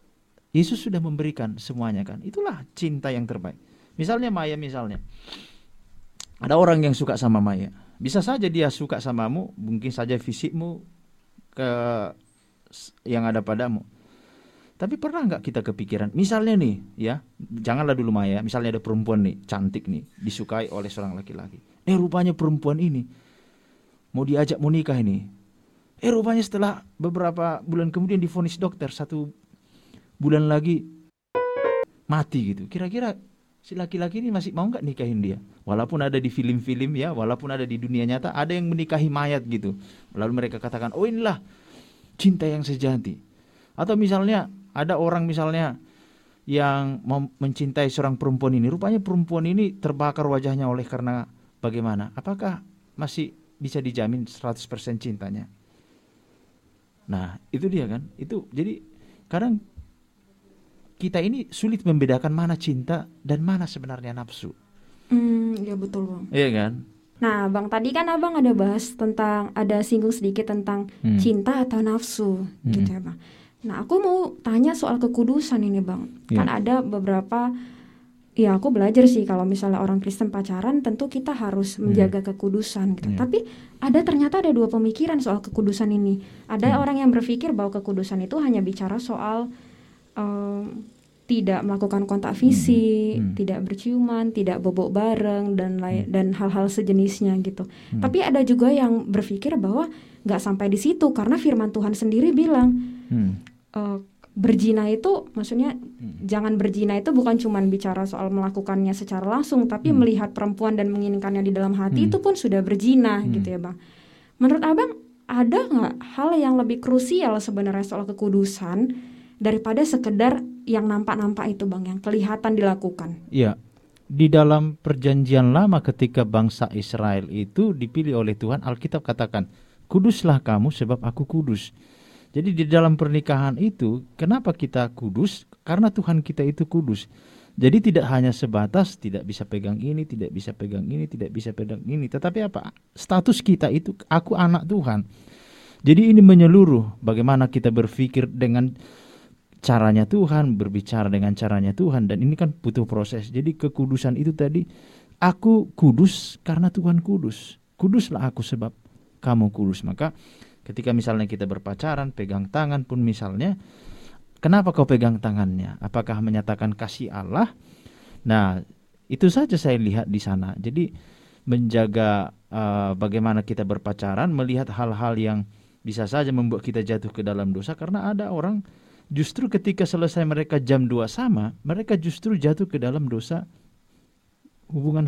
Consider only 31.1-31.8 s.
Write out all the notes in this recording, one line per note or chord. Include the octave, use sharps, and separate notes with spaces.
B4
C#5
A#4 C5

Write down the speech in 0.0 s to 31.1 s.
Yesus sudah memberikan semuanya kan. Itulah cinta yang terbaik. Misalnya Maya misalnya. Ada orang yang suka sama Maya. Bisa saja dia suka samamu, mungkin saja fisikmu ke yang ada padamu. Tapi pernah nggak kita kepikiran, misalnya nih, ya, janganlah dulu Maya, misalnya ada perempuan nih, cantik nih, disukai oleh seorang laki-laki. Eh rupanya perempuan ini mau diajak mau nikah ini. Eh rupanya setelah beberapa bulan kemudian difonis dokter satu bulan lagi